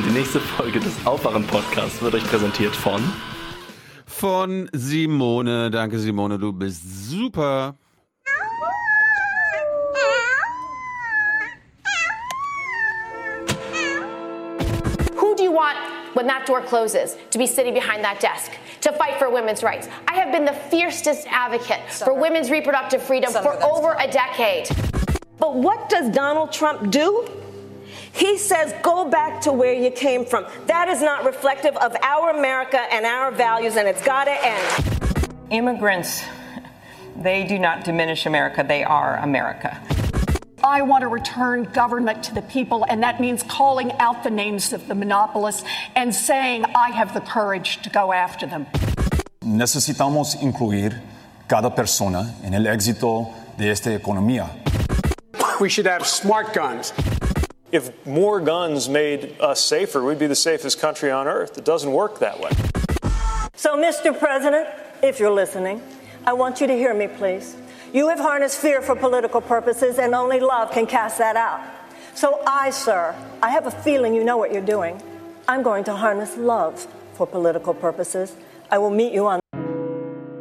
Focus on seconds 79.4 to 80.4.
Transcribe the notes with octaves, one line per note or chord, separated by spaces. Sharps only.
C#3 E3 B3 D#4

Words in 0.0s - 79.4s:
die nächste Folge des Aufwachen-Podcasts wird euch präsentiert von Von Simone. Danke, Simone, du bist super. Who do you want when that door closes to be sitting behind that desk to fight for women's rights? I have been the fiercest advocate for women's reproductive freedom for over a decade. But what does Donald Trump do? He says, go back to where you came from. That is not reflective of our America and our values, and it's got to end. Immigrants, they do not diminish America, they are America. I want to return government to the people, and that means calling out the names of the monopolists and saying I have the courage to go after them. Necesitamos incluir cada persona en el éxito de esta economía. We should have smart guns. If more guns made us safer, we'd be the safest country on earth. It doesn't work that way. So, Mr. President, if you're listening, I want you to hear me, please. You have harnessed fear for political purposes, and only love can cast that out. So, I, sir, I have a feeling you know what you're doing. I'm going to harness love for political purposes. I will meet you on